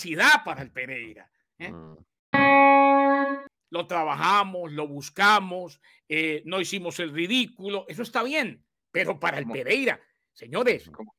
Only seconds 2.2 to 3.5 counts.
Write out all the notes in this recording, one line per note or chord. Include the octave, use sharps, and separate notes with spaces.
C#4